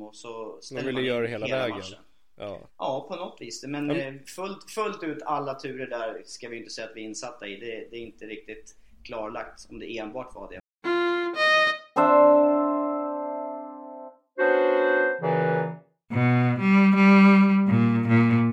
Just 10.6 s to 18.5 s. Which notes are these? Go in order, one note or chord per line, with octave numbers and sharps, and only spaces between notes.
F4
D#5
C4 D4 C5 E5
B3 C#4 D4 F#4 C5
F#2 A#2 C#3 E3
B2
G3
G3
A#2
A#2